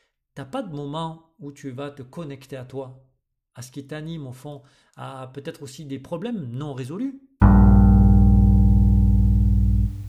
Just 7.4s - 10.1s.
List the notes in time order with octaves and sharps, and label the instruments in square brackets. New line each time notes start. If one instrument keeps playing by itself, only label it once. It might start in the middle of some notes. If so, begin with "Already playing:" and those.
[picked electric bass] A#1 G2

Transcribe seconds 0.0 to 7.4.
T'as pas de moment où tu vas te connecter à toi, à ce qui t'anime au fond, à peut-être aussi des problèmes non résolus